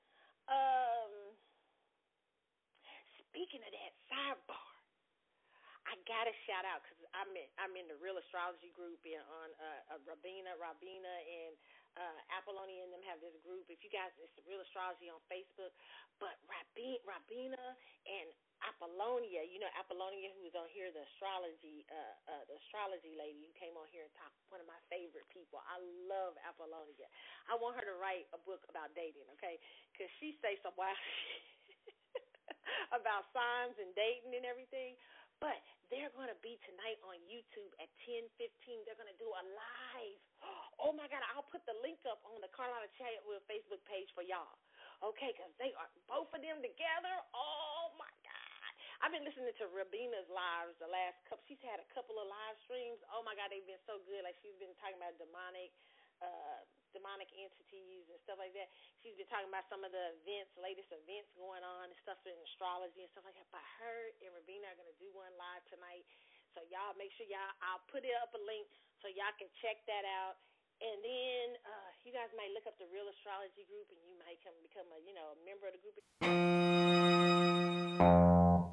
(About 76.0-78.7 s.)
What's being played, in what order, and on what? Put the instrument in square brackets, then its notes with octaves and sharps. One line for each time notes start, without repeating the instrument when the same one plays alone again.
[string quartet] F3 D#6
[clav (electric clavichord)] F2